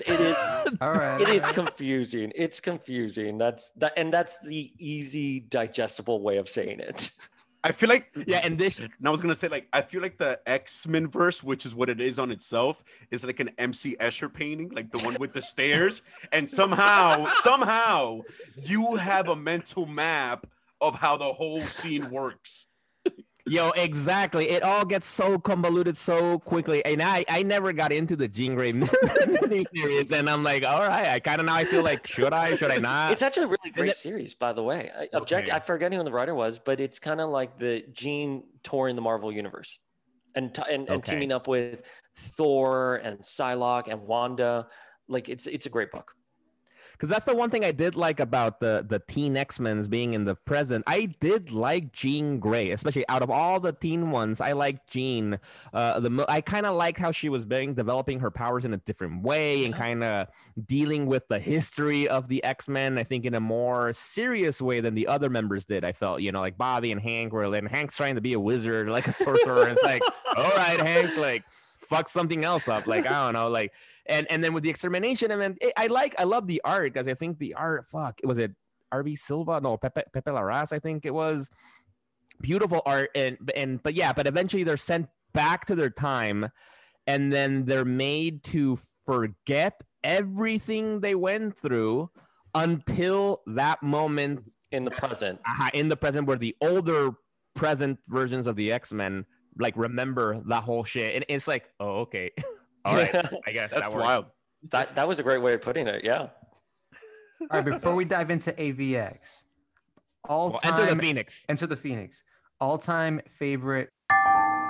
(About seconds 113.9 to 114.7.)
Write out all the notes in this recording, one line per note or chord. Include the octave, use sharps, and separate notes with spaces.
G5 D6 A6 C7
G5
A5